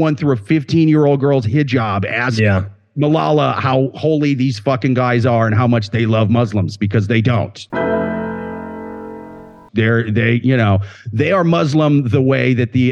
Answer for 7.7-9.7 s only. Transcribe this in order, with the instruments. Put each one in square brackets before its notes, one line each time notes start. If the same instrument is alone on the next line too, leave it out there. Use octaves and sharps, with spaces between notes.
[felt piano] F1 A3 B4 E5 G6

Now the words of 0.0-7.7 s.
one through a 15 year old girl's hijab. Ask Yeah. Malala how holy these fucking guys are and how much they love Muslims because they don't.